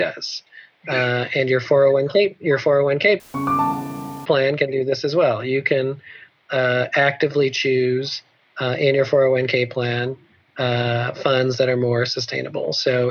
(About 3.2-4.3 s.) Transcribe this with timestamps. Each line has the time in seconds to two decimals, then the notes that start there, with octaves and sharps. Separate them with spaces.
3.34 C#3 C#6
3.47 D6
3.59 A5